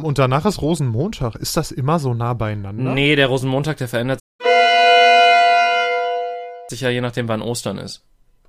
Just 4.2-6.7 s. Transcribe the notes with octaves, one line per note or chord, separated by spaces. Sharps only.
B4 F5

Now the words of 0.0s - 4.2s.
und danach ist Rosenmontag. Ist das immer so nah beieinander? Nee, der Rosenmontag, der verändert